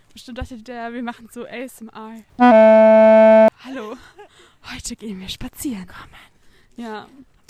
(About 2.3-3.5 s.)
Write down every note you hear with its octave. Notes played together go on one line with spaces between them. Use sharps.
B3
A3